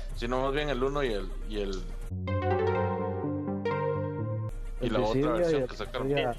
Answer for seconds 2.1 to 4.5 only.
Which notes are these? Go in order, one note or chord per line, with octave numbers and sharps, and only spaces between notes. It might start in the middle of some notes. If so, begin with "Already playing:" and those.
Already playing: F#2
G2 C5
F#4
F#3 G4
A4
A#4
G2 C5
G2
D3
G3
A#4
D3 C5
G2
A2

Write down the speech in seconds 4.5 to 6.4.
y El la otra versión el que sacaron.